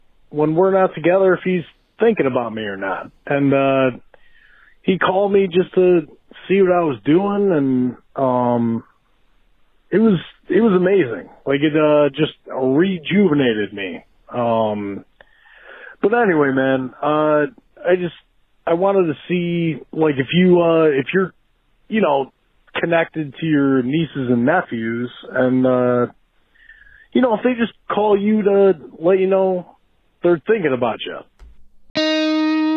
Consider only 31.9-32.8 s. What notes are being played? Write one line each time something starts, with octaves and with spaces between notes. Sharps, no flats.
D#4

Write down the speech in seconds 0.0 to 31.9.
when we're not together if he's thinking about me or not, and uh he called me just to see what I was doing, and um it was it was amazing. Like it uh just rejuvenated me. Um but anyway, man, uh I just I wanted to see like if you uh if you're you know connected to your nieces and nephews and uh you know if they just call you to let you know they're thinking about you.